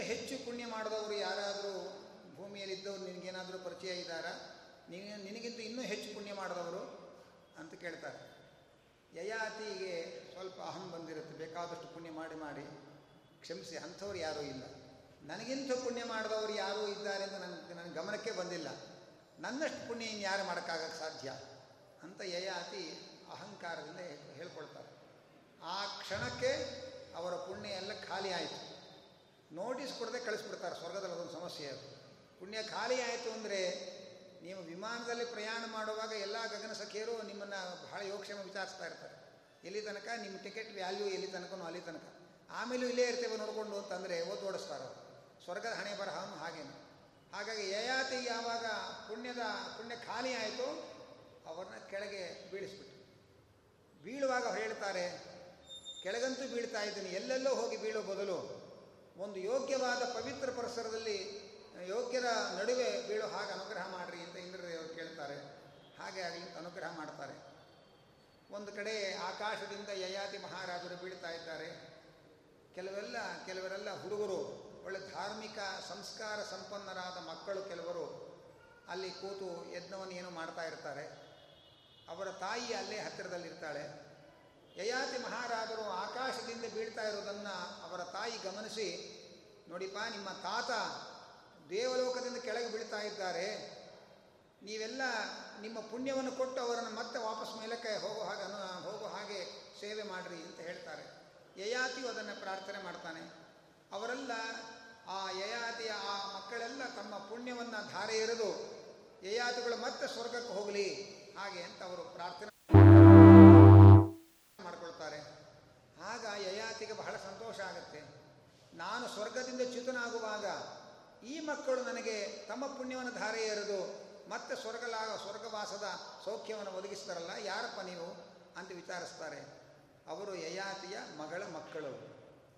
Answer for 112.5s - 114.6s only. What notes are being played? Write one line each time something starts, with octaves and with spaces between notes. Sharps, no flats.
G2 E4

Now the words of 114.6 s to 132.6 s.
ಮಾಡಿಕೊಳ್ತಾರೆ. ಆಗ ಯಯಾತಿಗೆ ಬಹಳ ಸಂತೋಷ ಆಗುತ್ತೆ. ನಾನು ಸ್ವರ್ಗದಿಂದ ಚ್ಯುತನಾಗುವಾಗ ಈ ಮಕ್ಕಳು ನನಗೆ ತಮ್ಮ ಪುಣ್ಯವನ್ನು ಧಾರೆ ಎರೆದು ಮತ್ತೆ ಸ್ವರ್ಗಲಾಗ ಸ್ವರ್ಗವಾಸದ ಸೌಖ್ಯವನ್ನು ಒದಗಿಸ್ತಾರಲ್ಲ ಯಾರಪ್ಪ ನೀವು? ಅಂತ ವಿಚಾರಿಸ್ತಾರೆ. ಅವರು ಯಯಾತಿಯ ಮಗಳ ಮಕ್ಕಳು.